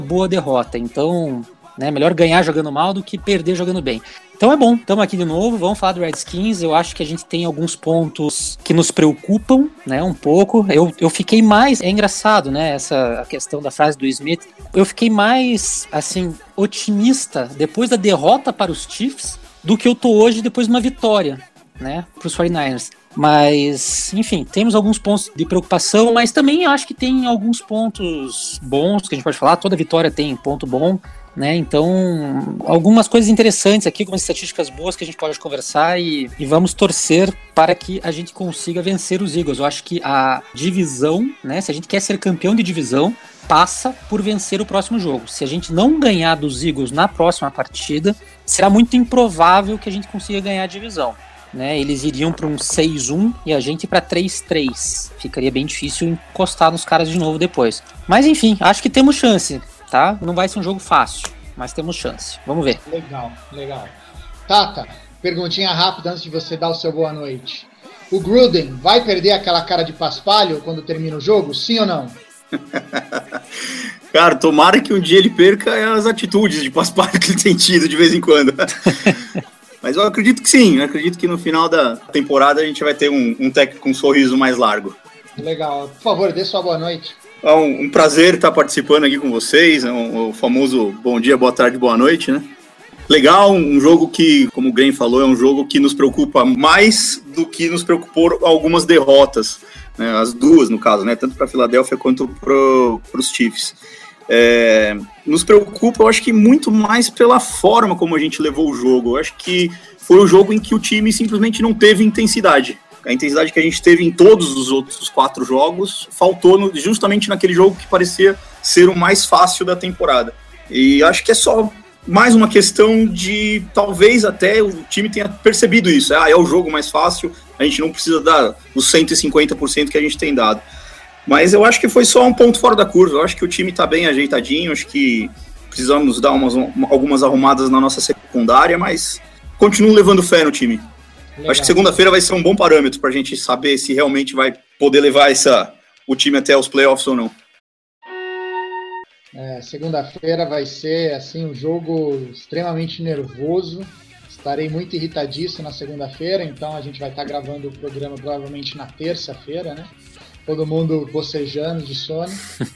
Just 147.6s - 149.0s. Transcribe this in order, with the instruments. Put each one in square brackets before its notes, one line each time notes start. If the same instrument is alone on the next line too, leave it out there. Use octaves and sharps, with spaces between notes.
[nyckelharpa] F#4 [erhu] A#5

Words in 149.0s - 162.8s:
É, Segunda-feira vai ser assim um jogo extremamente nervoso. Estarei muito irritadíssimo na segunda-feira, então a gente vai estar gravando o programa provavelmente na terça-feira, né? Todo mundo bocejando de sono.